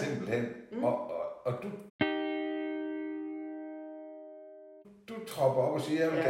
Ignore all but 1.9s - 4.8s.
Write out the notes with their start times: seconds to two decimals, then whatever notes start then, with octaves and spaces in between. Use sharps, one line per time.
2.01 D#4 G4